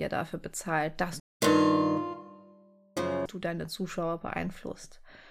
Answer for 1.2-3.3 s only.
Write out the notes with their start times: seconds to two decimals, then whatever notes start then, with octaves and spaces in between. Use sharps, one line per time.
1.42 G2 D#3 F4
2.97 F#2 C#3 F3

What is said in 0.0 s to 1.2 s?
ja dafür bezahlt, dass